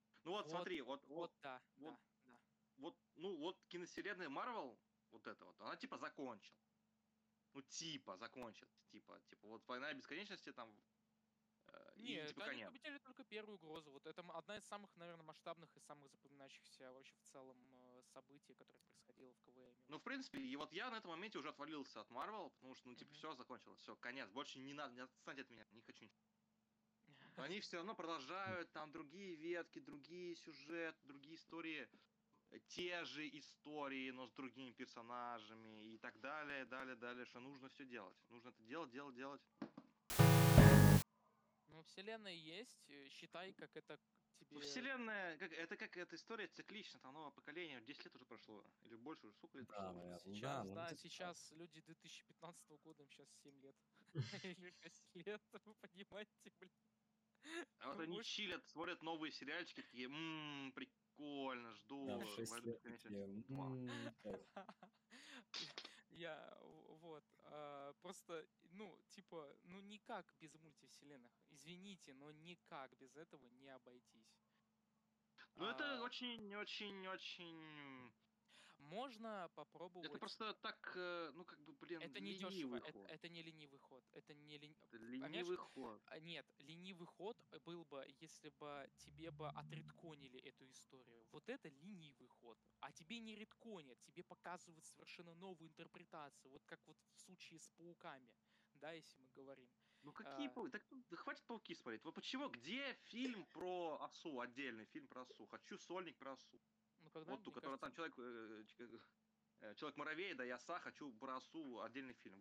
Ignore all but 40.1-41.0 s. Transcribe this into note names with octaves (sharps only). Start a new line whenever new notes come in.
A2 C#3 E3
G1 G#2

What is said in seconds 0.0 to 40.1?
Ну вот, Вот, смотри, вот, вот, Вот, да, вот. да, да. вот, ну вот киновселенная Марвел, вот это вот, она типа закончил. Ну типа закончил, типа, типа вот война бесконечности там. э, и Нет, типа они победили только первую угрозу. Вот это одна из самых, наверное, масштабных и самых запоминающихся вообще в целом э, событий, которое происходило в КВМ. Ну, в принципе, и вот я на этом моменте уже отвалился от Марвел, потому что, ну, типа, Мгм. все закончилось, все, конец, больше не надо, не отстаньте от меня, не хочу ничего. Но они все равно продолжают, там другие ветки, другие сюжеты, другие истории, те же истории, но с другими персонажами и так далее, далее, далее, что нужно все делать. Нужно это делать, делать, делать.